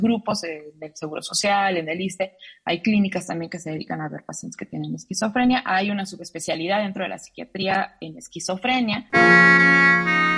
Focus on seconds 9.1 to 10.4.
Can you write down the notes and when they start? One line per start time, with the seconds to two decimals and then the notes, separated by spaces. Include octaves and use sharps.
9.13 C#3 F3 A#3 C#4 F4
9.59 C#4
10.06 D#4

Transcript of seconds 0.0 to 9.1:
grupos del Seguro Social, en el ISTE. Hay clínicas también que se dedican a ver pacientes que tienen esquizofrenia. Hay una subespecialidad dentro de la psiquiatría en esquizofrenia.